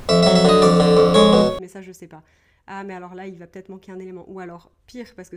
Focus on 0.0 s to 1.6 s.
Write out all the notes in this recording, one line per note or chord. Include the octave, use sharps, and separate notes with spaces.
F2 E5
E5
F#3
E5
D3 D#5
F2 D5
D3
F2
G#3 C#5
B2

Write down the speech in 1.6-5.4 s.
mais ça je sais pas, ah mais alors là il va peut-être manquer un élément, ou alors pire parce que